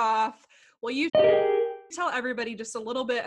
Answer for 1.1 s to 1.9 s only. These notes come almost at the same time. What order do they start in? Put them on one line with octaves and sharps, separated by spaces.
D#5 G4 A#4 G#4 G5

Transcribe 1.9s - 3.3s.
tell everybody just a little bit